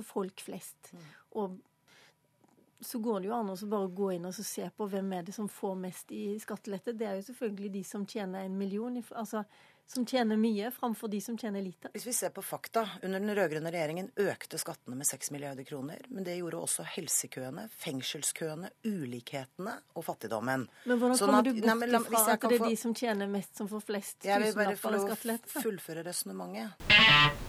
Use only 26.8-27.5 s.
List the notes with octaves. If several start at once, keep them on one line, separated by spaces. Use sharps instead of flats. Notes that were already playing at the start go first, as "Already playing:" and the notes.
G#3
A3
D3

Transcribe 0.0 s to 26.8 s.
folk flest. Og så går det jo an å bare gå inn og se på hvem er det som får mest i skattelette. Det er jo selvfølgelig de som tjener en million. Altså, som tjener mye, framfor de som tjener lite? Hvis vi ser på fakta, under den rød-grønne regjeringen økte skattene med 6 milliarder kroner. Men det gjorde også helsekøene, fengselskøene, ulikhetene og fattigdommen. Men hvordan sånn kommer du bort nei, fra at det er få, de som tjener mest, som får flest Jeg vil bare få fullføre resonnementet.